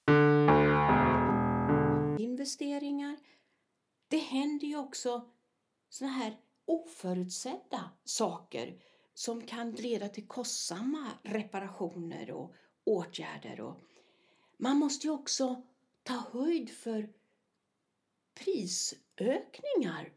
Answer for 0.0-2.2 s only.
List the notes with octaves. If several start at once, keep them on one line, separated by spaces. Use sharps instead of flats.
D3
D2
E1
E1
D3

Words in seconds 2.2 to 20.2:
investeringar. Det händer ju också sådana här oförutsedda saker som kan leda till kostsamma reparationer och åtgärder. Och man måste ju också ta höjd för prisökningar